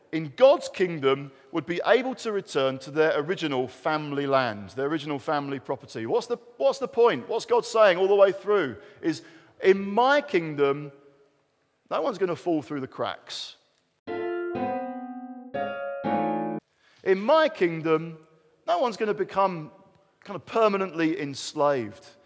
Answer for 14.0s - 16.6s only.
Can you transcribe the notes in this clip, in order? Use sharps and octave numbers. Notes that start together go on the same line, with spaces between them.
F4 A4 E5 F5
B3 C4 B4
C#5 D#5 F5
E3 A3 D4 D#4 F4 C#5